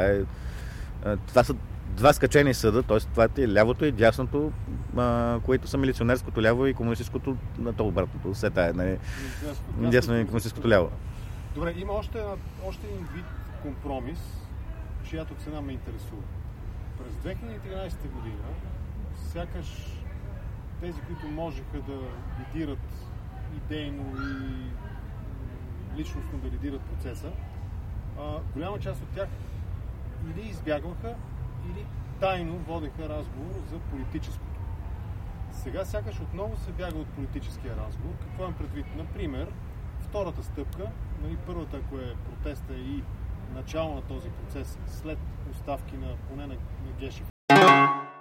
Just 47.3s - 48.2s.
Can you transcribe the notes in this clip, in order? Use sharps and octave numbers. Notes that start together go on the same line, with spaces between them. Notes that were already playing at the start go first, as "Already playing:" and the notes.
C#3
G3
F#3
C#3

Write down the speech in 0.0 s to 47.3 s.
е, това са два скачени съда, т.е. това е лявото и дясното, а, които са милиционерското ляво и комунистическото, на то обратното. Все тая, нали, дясно и комунистическото ляво. Добре, има още, още един вид компромис, чиято цена ме интересува. През 2013 година, сякаш тези, които можеха да лидират идейно и личностно да лидират процеса, голяма част от тях или избягваха, или тайно водеха разговор за политическото. Сега сякаш отново се бяга от политическия разговор. Какво имам предвид? Например, втората стъпка, нали, първата, ако е протеста и начало на този процес след оставки на поне на, на Гешев